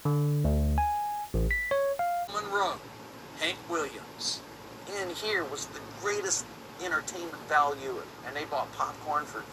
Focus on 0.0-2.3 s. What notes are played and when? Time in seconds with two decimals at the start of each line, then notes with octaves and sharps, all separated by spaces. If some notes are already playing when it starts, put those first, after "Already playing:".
0.05 D3
0.44 D2
0.78 G#5
1.34 A1
1.51 B6
1.71 C#5
1.99 F5